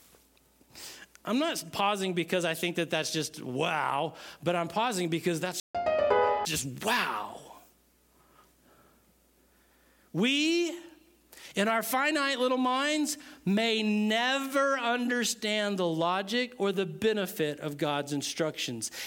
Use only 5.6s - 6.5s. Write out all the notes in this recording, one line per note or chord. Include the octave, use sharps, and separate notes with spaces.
F5
D#5
D5
G#4 B4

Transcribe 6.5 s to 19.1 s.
just wow. We in our finite little minds, may never understand the logic or the benefit of God's instructions.